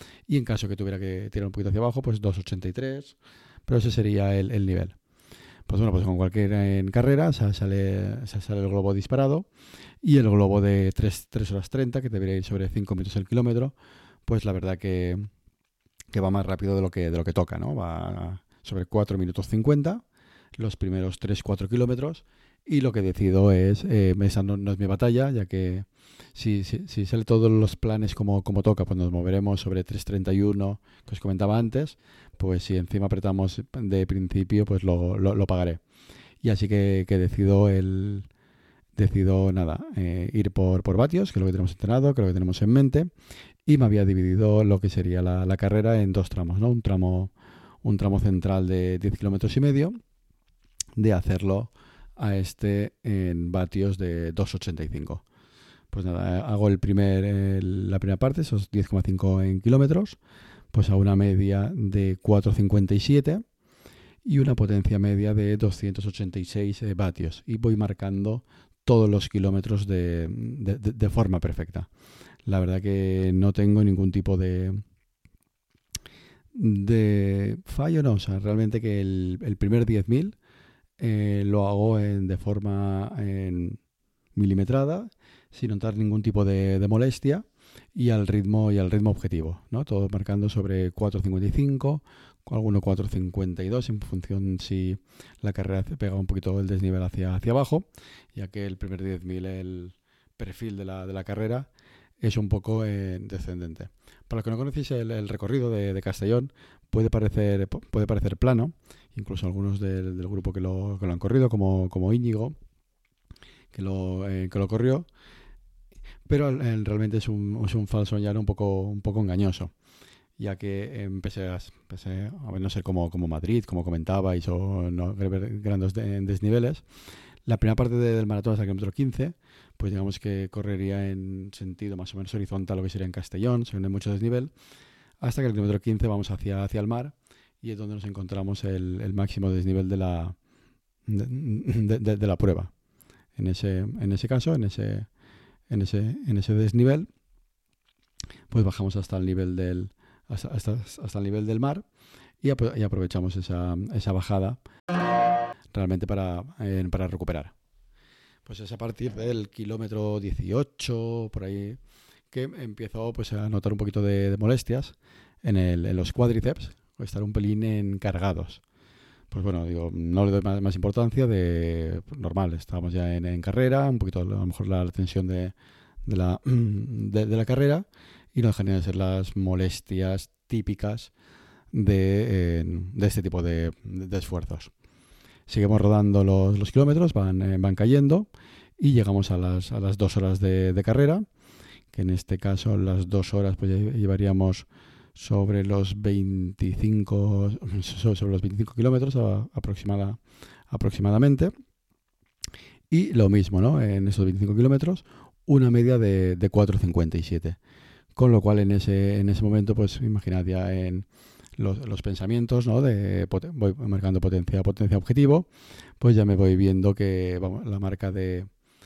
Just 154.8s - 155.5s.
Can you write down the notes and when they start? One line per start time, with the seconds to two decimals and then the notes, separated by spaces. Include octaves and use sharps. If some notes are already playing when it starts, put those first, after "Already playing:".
154.88 F3
154.94 F2
155.00 A#2